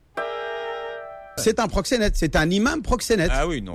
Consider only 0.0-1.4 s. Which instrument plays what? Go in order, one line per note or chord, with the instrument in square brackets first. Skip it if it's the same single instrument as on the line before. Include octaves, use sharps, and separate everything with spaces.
[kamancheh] G#4 A#4 [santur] D5 E5 G5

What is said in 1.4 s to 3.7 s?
c'est un proxénète c'est un imam proxénète Ah oui, non.